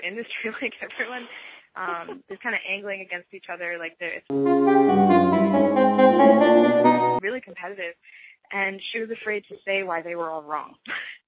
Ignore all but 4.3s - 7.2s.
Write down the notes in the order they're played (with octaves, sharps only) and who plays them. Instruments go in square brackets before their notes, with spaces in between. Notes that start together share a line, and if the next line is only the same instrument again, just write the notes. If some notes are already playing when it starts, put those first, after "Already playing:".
Already playing: [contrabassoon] C#3
[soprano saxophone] F4
G4
[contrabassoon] G2 [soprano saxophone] F#4
[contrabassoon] F#2 [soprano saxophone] F4
[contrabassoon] G2 [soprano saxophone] E4
[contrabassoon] G#2 [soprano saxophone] C#4
[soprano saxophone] C4
C4
[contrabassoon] A#2
[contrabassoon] A2 [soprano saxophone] C#4
[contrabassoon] A#2 [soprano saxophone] D4
[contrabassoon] B2 [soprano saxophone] D4
[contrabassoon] B2 [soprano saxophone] D#4